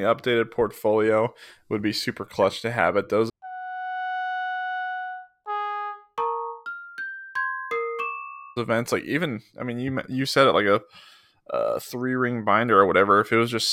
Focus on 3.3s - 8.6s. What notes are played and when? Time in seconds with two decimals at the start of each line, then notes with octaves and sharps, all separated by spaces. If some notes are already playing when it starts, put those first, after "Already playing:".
3.44 F#5
5.48 G#4
6.18 A#4 A5 A#5 C#6 D#6
6.66 F6
6.98 G6
7.35 C6 G6 G#6
7.71 A#4 D#6 C7
7.99 C#6 D6 E7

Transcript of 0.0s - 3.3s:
updated portfolio would be super clutch to have at those